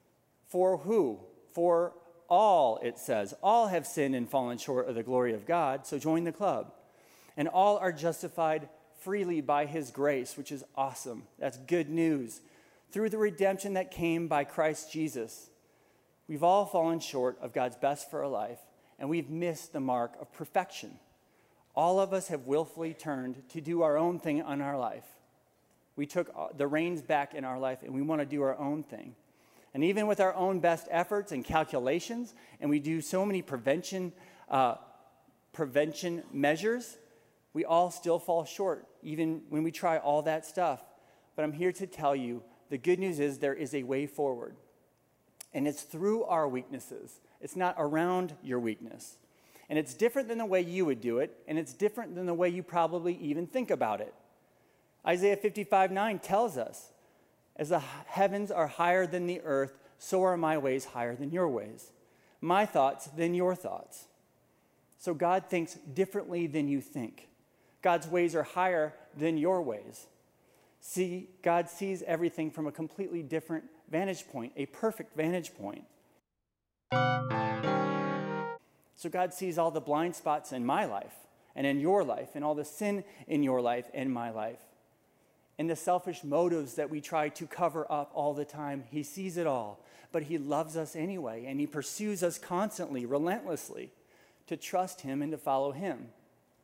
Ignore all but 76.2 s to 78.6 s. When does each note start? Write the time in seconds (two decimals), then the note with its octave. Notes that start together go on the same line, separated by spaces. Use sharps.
76.92 B2 D3 C5 F#5 B5 D6
77.30 A2 G5 A5
77.63 D#3 G3 C#4 C5 G5
78.25 A#4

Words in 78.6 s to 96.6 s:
So God sees all the blind spots in my life and in your life, and all the sin in your life and my life and the selfish motives that we try to cover up all the time. He sees it all, but He loves us anyway, and He pursues us constantly, relentlessly, to trust Him and to follow Him.